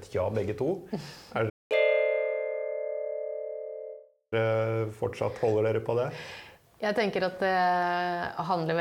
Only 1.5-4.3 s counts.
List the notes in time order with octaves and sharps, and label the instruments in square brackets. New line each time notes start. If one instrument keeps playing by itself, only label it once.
[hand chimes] A4 C5 D5 D#5 C7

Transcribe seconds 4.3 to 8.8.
det fortsatt Holder dere på det? Jeg tenker at det handler